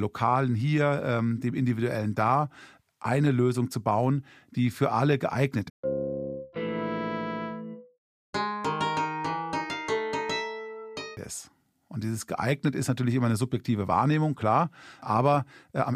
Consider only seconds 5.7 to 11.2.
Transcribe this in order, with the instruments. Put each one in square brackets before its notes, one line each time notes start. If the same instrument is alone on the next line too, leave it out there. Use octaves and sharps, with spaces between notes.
[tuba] C#2 [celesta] C5
[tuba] A#1 [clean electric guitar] E3 A3 [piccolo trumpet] E4 [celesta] B4
[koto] G#3
D#3
A#4
D#4
E3
D#4
F5
A3
D#4
E5
D#5